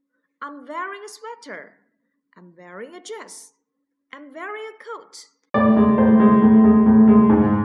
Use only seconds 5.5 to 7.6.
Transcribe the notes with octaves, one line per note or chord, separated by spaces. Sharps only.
A2 D5
G#3
A2 C5
G#3
A2
G#3
A2
G#3
G#2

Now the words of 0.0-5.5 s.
I'm wearing a sweater. I'm wearing a dress. I'm wearing a coat.